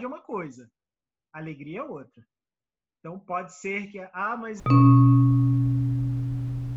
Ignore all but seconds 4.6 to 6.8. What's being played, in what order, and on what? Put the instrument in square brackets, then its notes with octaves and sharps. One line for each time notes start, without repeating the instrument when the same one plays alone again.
[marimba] B2 C#4